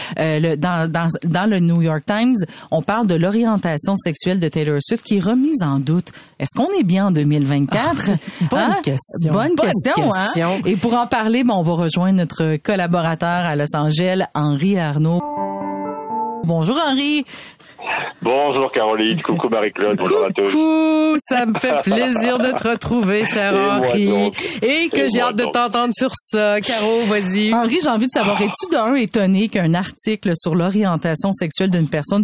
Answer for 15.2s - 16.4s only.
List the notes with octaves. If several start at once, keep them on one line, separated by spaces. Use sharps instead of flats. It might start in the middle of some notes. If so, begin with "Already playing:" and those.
Already playing: D4
G3
D4
A4
A#3